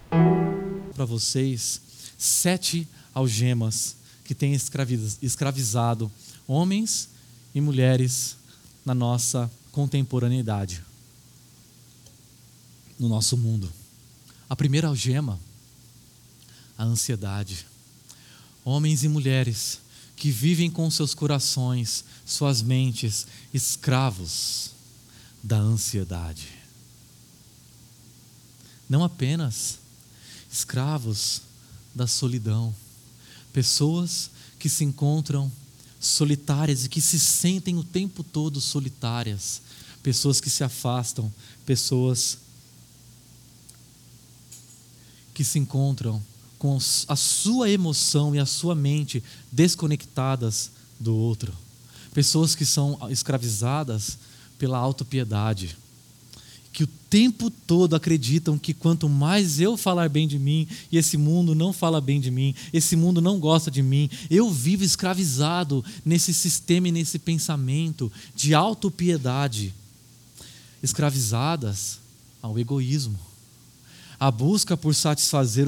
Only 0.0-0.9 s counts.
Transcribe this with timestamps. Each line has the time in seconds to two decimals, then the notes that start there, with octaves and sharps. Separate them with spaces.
0.12 E3
0.19 F#4
0.26 G3